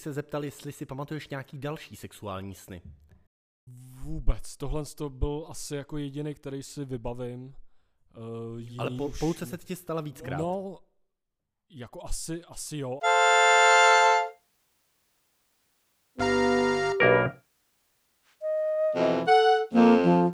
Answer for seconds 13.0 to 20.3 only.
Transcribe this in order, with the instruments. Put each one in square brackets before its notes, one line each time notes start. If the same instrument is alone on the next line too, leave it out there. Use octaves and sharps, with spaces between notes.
[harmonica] A4 C5 F5
[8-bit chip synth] G1 F5 A#5 [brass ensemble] B3 [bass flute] G4
[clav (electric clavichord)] B1 A#3 A#4 [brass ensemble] D4 B4
[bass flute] D#5
[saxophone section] F2 B2 E3
[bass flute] A4 [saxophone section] F#5
[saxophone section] F2 [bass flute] A#3
[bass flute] F3